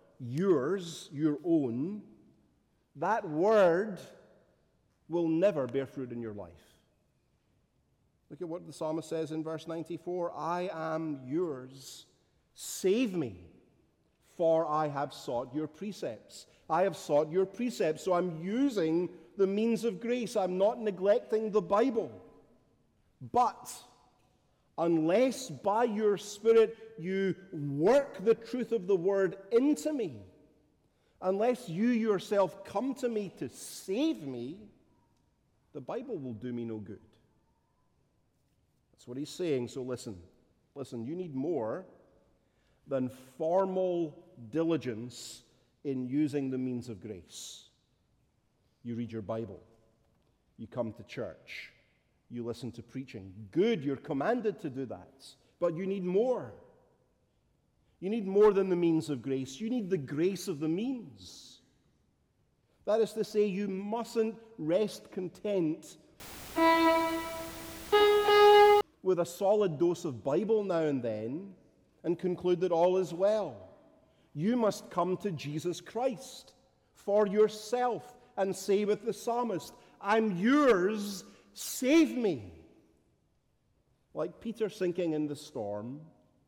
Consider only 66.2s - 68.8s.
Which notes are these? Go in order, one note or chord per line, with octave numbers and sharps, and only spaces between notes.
E4
G#4
G#4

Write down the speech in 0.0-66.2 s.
yours, your own. That word will never bear fruit in your life. Look at what the psalmist says in verse 94 I am yours. Save me, for I have sought your precepts. I have sought your precepts, so I'm using the means of grace. I'm not neglecting the Bible. But unless by your Spirit you work the truth of the word into me, unless you yourself come to me to save me, the Bible will do me no good. That's what he's saying. So listen, listen, you need more than formal diligence in using the means of grace. You read your Bible, you come to church, you listen to preaching. Good, you're commanded to do that. But you need more. You need more than the means of grace. You need the grace of the means. That is to say, you mustn't rest content